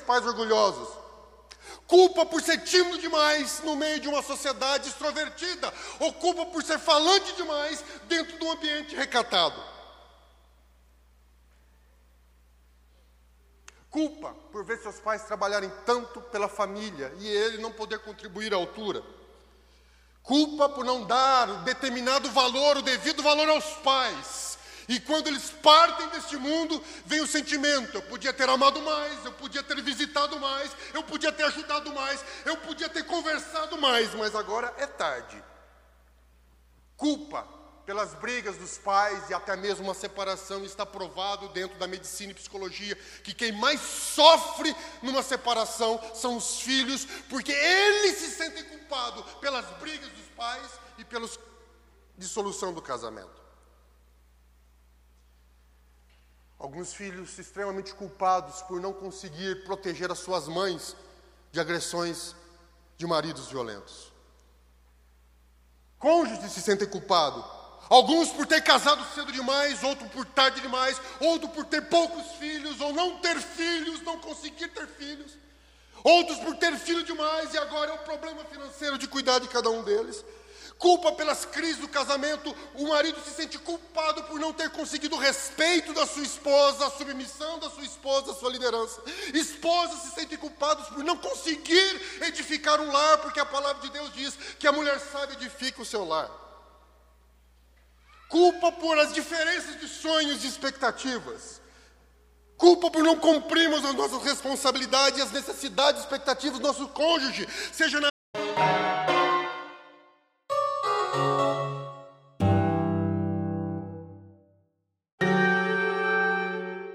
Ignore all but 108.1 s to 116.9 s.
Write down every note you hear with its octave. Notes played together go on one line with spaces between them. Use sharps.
G#3 D4
D#2 D#3 F#3 F#5 A#5
D4 F4 B4 C5
C#5 D5
G4 G#4 B4 F5
F#4
C#3 C4 C#4 F#4 A#5 D6
C#4 E5
G2 E3
F#3 G4 A4 G5 A#6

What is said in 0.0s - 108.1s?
pais orgulhosos culpa por ser tímido demais no meio de uma sociedade extrovertida, ou culpa por ser falante demais dentro de um ambiente recatado. Culpa por ver seus pais trabalharem tanto pela família e ele não poder contribuir à altura. Culpa por não dar o determinado valor, o devido valor aos pais e quando eles partem deste mundo, vem o sentimento: eu podia ter amado mais, eu podia ter visitado mais, eu podia ter ajudado mais, eu podia ter conversado mais, mas agora é tarde. Culpa pelas brigas dos pais e até mesmo uma separação, está provado dentro da medicina e psicologia que quem mais sofre numa separação são os filhos, porque eles se sentem culpados pelas brigas dos pais e pela dissolução do casamento. Alguns filhos extremamente culpados por não conseguir proteger as suas mães de agressões de maridos violentos. Cônjuges se sentem culpados. Alguns por ter casado cedo demais, outros por tarde demais, outros por ter poucos filhos, ou não ter filhos, não conseguir ter filhos. Outros por ter filho demais e agora é o problema financeiro de cuidar de cada um deles culpa pelas crises do casamento, o marido se sente culpado por não ter conseguido o respeito da sua esposa, a submissão da sua esposa, a sua liderança. Esposas se sentem culpados por não conseguir edificar um lar, porque a palavra de Deus diz que a mulher sábia edifica o seu lar. Culpa por as diferenças de sonhos e expectativas. Culpa por não cumprirmos as nossas responsabilidades, as necessidades, expectativas do nosso cônjuge, seja na